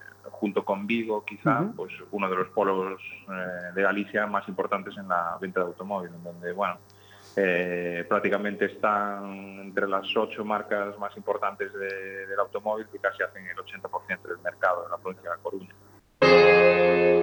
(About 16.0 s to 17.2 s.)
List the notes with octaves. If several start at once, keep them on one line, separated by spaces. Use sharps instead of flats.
F2 G#4 C5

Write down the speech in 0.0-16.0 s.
junto con Vigo, quizá, pues uno de los polos eh, de Galicia más importantes en la venta de automóvil, en donde, bueno, eh, prácticamente están entre las ocho marcas más importantes de- del automóvil que casi hacen el 80% del mercado de la provincia de La Coruña.